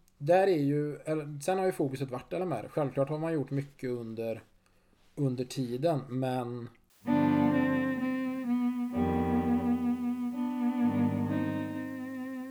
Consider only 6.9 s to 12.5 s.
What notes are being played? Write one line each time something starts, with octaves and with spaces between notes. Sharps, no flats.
G2 D3 F3 B3 D4
C4
C4
B3
F2 D#3 G3 B3
B3 D4
G#2 D#3 G3
C4 D#4
C4